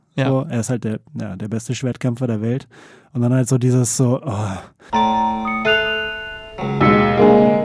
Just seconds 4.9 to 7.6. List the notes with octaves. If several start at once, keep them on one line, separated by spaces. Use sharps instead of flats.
A2 D5 A#5 C6 D6
D#6 C#7
A4 E5 C6 D#6 F#6 F7
C#2 F#3
D#2 B2 G#3 E6 B6 C#7
C2 A#2 D3 G#3 A#3 G#4 D#5 G#5